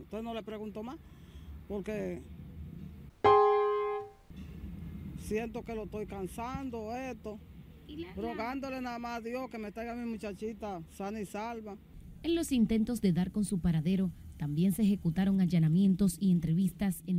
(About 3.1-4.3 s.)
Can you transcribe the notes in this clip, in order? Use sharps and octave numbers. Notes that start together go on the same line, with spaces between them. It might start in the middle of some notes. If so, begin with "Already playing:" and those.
G#4 G5 C6